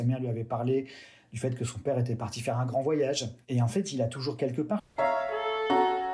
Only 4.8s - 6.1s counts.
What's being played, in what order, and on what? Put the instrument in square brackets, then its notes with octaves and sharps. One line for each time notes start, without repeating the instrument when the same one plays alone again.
[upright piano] C#5 E5 A#5 [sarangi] F5
[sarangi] A4
[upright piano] C#4 F#4 A#5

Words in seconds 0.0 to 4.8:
mère lui avait parlé du fait que son père était parti faire un grand voyage. Et en fait, il a toujours quelque part